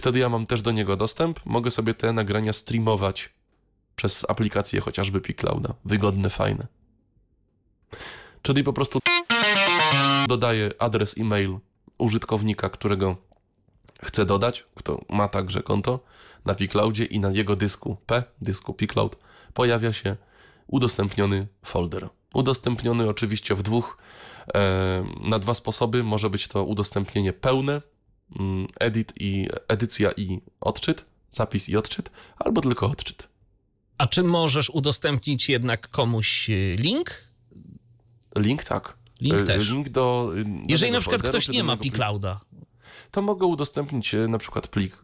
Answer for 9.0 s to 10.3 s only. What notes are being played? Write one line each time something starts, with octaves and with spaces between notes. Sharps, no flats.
F4
A#3
G#3
G3
F3
D#3
C#3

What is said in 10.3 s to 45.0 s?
dodaję adres e-mail użytkownika, którego chcę dodać, kto ma także konto na Picloudzie i na jego dysku P, dysku Picloud, pojawia się udostępniony folder. Udostępniony oczywiście w dwóch, e, na dwa sposoby. Może być to udostępnienie pełne, mm, edit i edycja i odczyt, zapis i odczyt, albo tylko odczyt. A czy możesz udostępnić jednak komuś e, link? Link tak. Link e, też. Link do. Jeżeli na przykład ktoś nie ma Piclouda. To mogę udostępnić e, na przykład plik